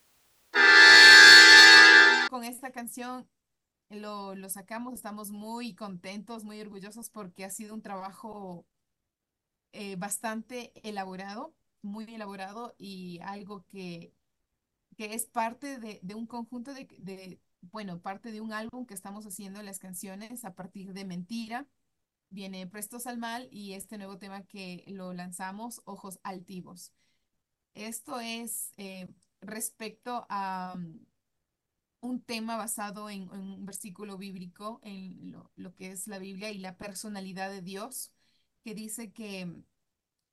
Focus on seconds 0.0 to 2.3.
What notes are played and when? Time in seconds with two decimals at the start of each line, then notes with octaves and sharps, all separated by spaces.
0.56 B3 E4 G4 G#4 A#4 A5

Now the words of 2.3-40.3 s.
con esta canción lo, lo sacamos, estamos muy contentos, muy orgullosos porque ha sido un trabajo eh, bastante elaborado, muy elaborado y algo que, que es parte de, de un conjunto de, de, bueno, parte de un álbum que estamos haciendo las canciones a partir de Mentira. Viene Prestos al Mal y este nuevo tema que lo lanzamos, Ojos Altivos. Esto es eh, respecto a um, un tema basado en, un versículo bíblico, en lo, lo que es la Biblia y la personalidad de Dios, que dice que,